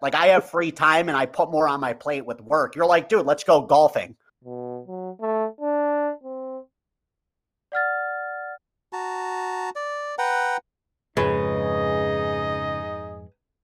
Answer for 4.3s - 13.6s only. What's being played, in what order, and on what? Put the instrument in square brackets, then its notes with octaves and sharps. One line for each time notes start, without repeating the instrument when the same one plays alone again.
[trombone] B2
F#3
A3
D4
C4
[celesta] D5 F#5 F6 A6
[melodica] F#4 A5 A#5
D5
B4 F#5 G5 A#5
[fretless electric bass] F2 G#2 G#3 [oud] C#3 [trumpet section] D#4 G#4 D#5 [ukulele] B4